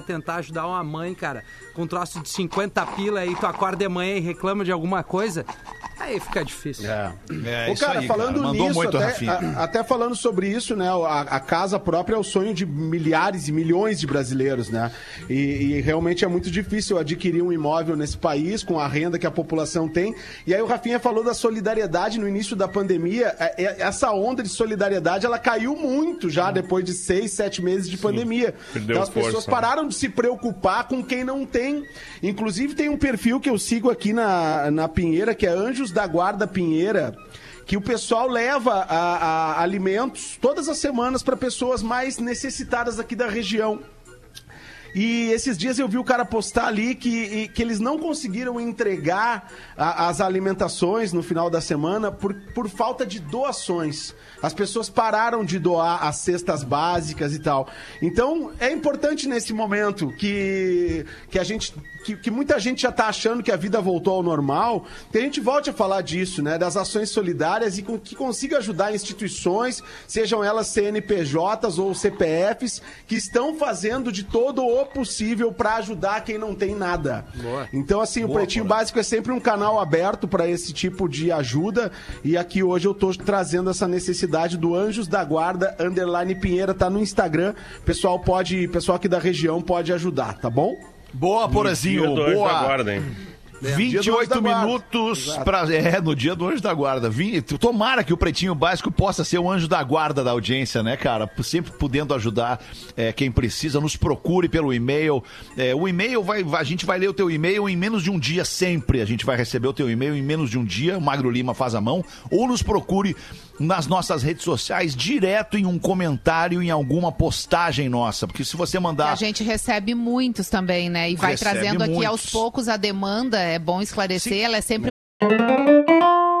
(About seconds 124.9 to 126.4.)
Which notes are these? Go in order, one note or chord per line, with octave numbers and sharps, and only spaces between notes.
G#3
A3
A#3
C4
C#4
D4
E4
F4